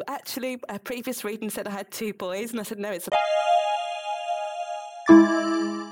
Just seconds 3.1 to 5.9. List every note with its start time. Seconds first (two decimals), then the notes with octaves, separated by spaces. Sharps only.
3.12 D#5 F5 G#5
5.06 G#3 E4 D6 A6